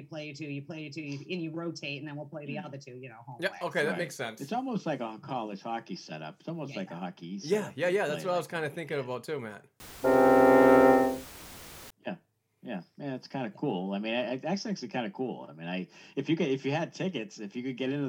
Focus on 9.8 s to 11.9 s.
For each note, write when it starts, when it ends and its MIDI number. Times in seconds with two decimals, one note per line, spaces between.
10.04 11.19 37
10.04 11.19 48
10.04 11.19 60
10.04 11.19 61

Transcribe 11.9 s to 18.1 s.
Yeah, yeah, Man, it's kind of cool. I mean, I, I actually think it's kind of cool. I mean, I if you could if you had tickets, if you could get into